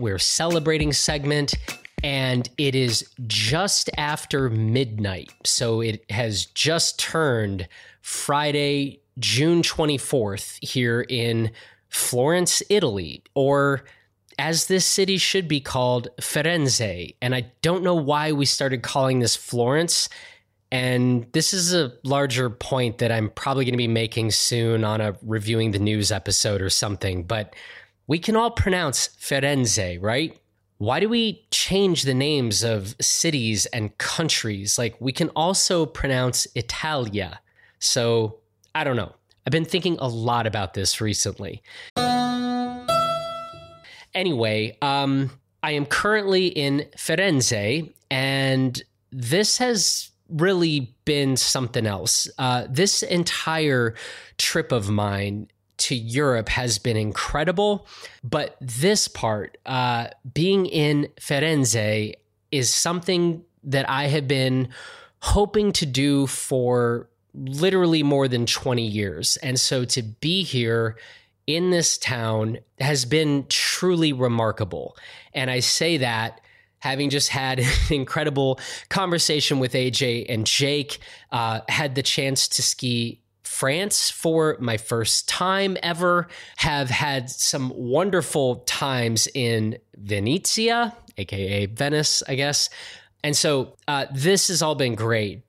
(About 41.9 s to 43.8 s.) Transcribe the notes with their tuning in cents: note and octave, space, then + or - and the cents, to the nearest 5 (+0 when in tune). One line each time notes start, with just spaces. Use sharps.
B3 -10
E5 +20